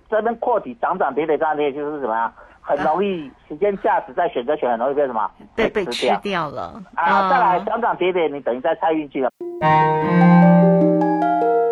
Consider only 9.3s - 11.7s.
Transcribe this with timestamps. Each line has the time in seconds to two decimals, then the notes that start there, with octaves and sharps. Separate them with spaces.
9.41 F4
9.61 D#3 D#5
9.82 A#4
10.02 F3 D#4
10.21 G5
10.42 D5
10.62 G4
10.81 D#4
11.01 G#5
11.22 F5
11.41 A#4